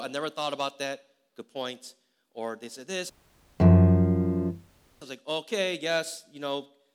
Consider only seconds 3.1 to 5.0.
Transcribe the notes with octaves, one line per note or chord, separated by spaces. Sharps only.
F#2 F3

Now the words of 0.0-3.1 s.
I never thought about that. Good point. Or they said this.